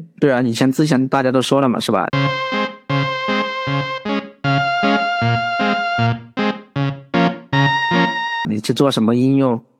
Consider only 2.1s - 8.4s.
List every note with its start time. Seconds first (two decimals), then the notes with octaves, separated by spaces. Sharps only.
2.13 C#3 C5
2.52 G#3 C4
2.90 C#3 C5
3.28 G#3 C4
3.67 C#3
4.05 G#3 C#4
4.44 C#3 F5
4.83 G#3 C#4
5.22 A#2
5.59 G#3 C4
5.98 A#2
6.37 G#3 C4
6.76 C#3
7.14 F3 A#3 C#4
7.53 C#3 A#5
7.91 F3 A#3 C#4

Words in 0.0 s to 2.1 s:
对啊，你像之前大家都说了嘛，是吧？